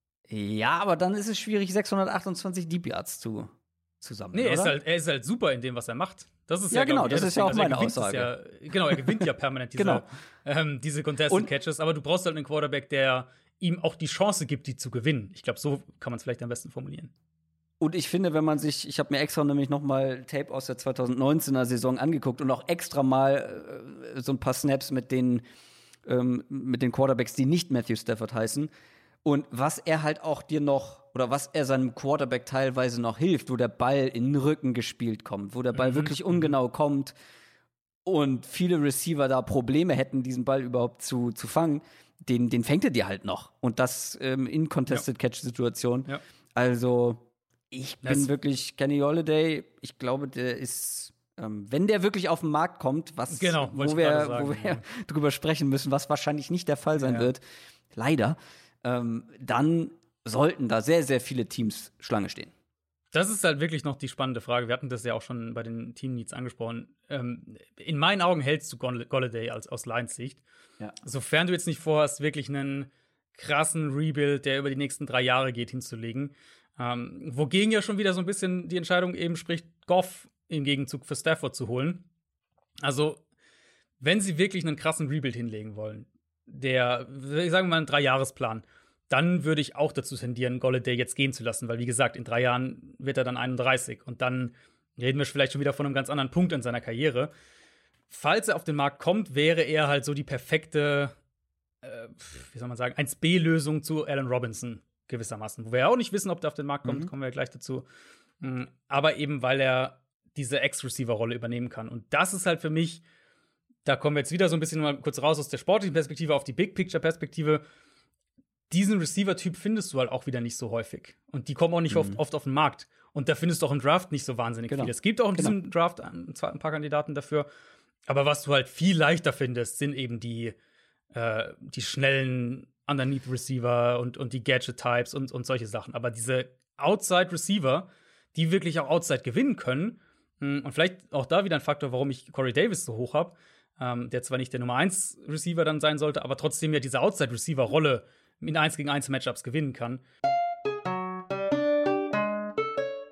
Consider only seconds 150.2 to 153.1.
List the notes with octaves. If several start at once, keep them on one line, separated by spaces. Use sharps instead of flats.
F5
G#4
F#3
G3
D4
G4
G#3
A4
C#5